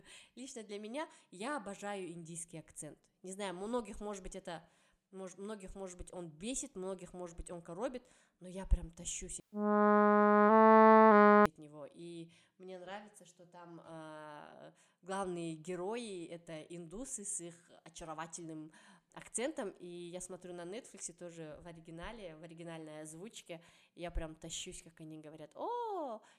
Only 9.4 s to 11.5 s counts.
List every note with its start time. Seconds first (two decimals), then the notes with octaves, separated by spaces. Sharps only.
9.55 G#3
10.49 A3
11.12 G#3